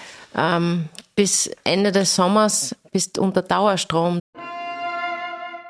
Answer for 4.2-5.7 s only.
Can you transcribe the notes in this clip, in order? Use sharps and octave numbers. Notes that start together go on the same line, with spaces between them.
F4 F5